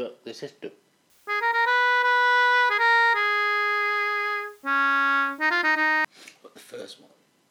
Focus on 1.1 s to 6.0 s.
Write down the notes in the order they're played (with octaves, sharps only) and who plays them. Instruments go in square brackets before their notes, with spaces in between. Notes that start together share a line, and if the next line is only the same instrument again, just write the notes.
[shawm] G#4
A#4
A#4
B4
B4
G#4
A#4
G#4
C#4
D#4
F4
D#4
D#4